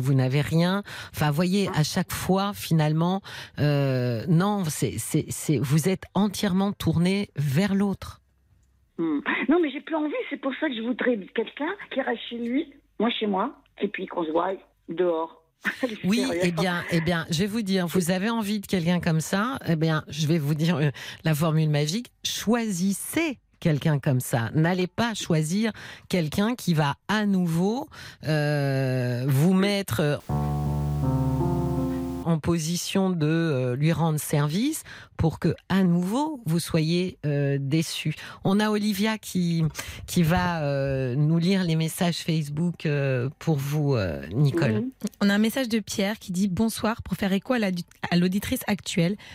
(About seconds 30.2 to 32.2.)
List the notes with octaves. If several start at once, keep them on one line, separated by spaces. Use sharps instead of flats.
D2
D2
C3
F3
C4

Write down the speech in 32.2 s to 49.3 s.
en position de euh, lui rendre service pour que à nouveau vous soyez euh, déçus. On a Olivia qui qui va euh, nous lire les messages Facebook pour vous, Nicole. On a un message de Pierre qui dit Bonsoir, pour faire écho à l'auditrice actuelle.